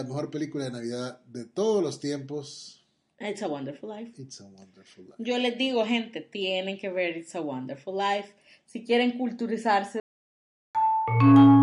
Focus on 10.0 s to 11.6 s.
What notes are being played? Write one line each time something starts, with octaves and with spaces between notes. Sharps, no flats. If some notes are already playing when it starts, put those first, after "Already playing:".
A5
A#2
C#4
G#5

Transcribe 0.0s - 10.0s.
mejor película de Navidad de todos los tiempos, It's a Wonderful Life. It's a Wonderful Life. Yo les digo, gente, tienen que ver It's a Wonderful Life si quieren culturizarse